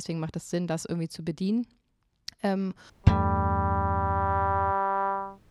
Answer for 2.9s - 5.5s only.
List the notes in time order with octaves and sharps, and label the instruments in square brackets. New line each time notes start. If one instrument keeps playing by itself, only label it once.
[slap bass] E2 G2 A3 [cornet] G3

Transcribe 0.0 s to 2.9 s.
Deswegen macht es Sinn, das irgendwie zu bedienen. Ähm,